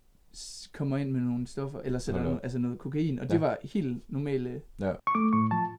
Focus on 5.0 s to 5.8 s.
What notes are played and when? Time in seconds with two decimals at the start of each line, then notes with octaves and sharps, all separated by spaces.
5.07 C#6
5.15 A3 D6
5.33 A2 C#6
5.51 F3 A5